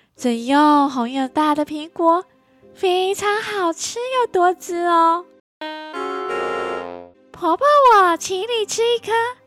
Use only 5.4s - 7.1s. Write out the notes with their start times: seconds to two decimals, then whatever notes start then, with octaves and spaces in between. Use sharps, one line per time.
5.62 D#4
5.94 C#4 F4 F#4 G#4 E6
6.29 F2 G#3 C#4 A#4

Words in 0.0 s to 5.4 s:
这又红又大的苹果，非常好吃又多汁哦。